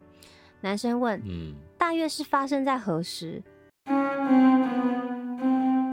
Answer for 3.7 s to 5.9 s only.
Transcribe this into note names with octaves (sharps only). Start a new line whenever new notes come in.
C#4
C4
B3
C4